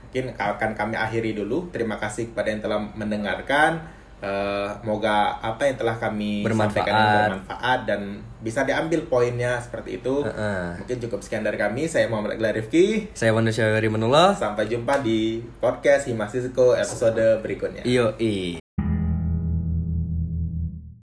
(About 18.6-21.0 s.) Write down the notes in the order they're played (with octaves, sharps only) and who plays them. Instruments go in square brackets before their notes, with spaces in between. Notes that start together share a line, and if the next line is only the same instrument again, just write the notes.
[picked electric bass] D#1 E2 G3 G#3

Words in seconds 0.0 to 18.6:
Mungkin akan kami akhiri dulu. Terima kasih kepada yang telah mendengarkan. Eh, moga apa yang telah kami Bermanfaat. sampaikan bermanfaat dan bisa diambil poinnya seperti itu. Heeh. Mungkin cukup sekian dari kami. Saya Muhammad Iqbal Rifki. Saya Wanda Syawari Manullah. Sampai jumpa di podcast Himasisko episode berikutnya. Iyo, i.